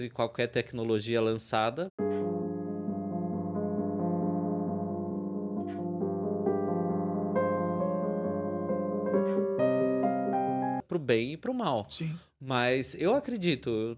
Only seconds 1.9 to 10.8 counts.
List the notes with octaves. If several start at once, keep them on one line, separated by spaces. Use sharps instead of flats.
G2 G#4
F3
G2
G#3
G2
F3
G2
G#3
G2
F3
G2
G#3
G2
F3
G2
G#3
G2 F4
F3
G2 G4
G#3
G2 G4
F3
G2
G#3
G2 C5
F3
G2 C#5
G#3
G2 C#5
F3
G2 C5
G#3
C5
G3 C#5
G3
C3 D#5
C3
G3 F5
G3
G5
C3
G#5